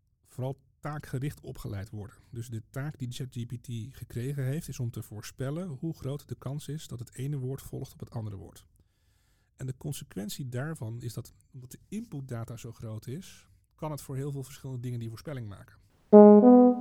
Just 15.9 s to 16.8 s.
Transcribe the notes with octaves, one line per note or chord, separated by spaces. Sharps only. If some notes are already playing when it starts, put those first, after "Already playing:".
G#3
B3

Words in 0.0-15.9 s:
vooral taakgericht opgeleid worden. Dus de taak die ChatGPT gekregen heeft, is om te voorspellen hoe groot de kans is dat het ene woord volgt op het andere woord. En de consequentie daarvan is dat omdat de inputdata zo groot is, kan het voor heel veel verschillende dingen die voorspelling maken.